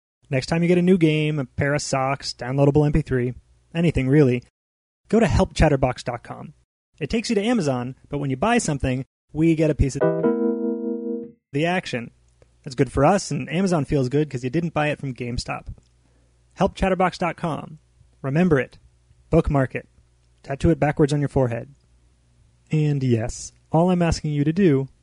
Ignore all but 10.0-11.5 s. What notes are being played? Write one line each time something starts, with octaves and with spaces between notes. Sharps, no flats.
E3 E4 G4 B4 D#5
A3 B3 E4 A#4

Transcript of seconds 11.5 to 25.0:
the action. That's good for us, and Amazon feels good because you didn't buy it from GameStop. Helpchatterbox.com. Remember it. Bookmark it. Tattoo it backwards on your forehead. And yes, all I'm asking you to do